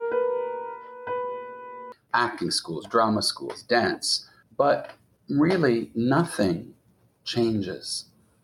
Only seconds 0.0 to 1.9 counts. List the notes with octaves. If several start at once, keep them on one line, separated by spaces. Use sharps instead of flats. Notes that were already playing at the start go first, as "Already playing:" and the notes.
Already playing: A#4
B4
B4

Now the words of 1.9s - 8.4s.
Acting schools, drama schools, dance, but really nothing changes